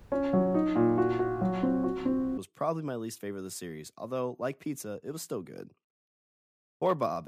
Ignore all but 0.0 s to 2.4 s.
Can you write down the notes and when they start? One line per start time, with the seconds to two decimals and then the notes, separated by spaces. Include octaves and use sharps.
0.12 C#4
0.33 F#3
0.54 D#4
0.75 A#2
0.98 F#4
1.19 F#4
1.41 F#3
1.63 C4
1.84 F#4
2.05 C4